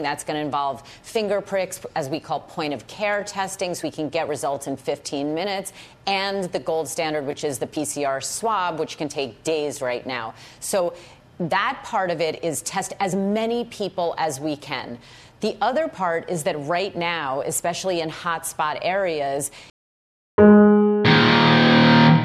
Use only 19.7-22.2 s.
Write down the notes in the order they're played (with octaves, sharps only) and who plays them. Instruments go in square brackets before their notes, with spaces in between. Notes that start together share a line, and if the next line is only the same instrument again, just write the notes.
[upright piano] G#3
[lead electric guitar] A#2 D#3